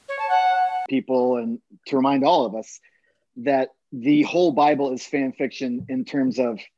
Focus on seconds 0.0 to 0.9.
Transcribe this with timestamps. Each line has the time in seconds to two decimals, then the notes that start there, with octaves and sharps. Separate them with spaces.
0.09 C#5
0.19 A5
0.29 F#5